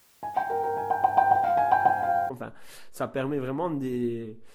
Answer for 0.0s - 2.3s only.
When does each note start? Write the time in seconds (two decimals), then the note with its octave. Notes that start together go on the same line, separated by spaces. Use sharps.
0.23 G#5
0.36 G5
0.50 A#4
0.63 A#4
0.77 G#5
0.90 G5
1.04 G5
1.17 G5
1.31 G5
1.44 F5
1.57 G#5
1.71 G5
1.85 G5
2.03 F5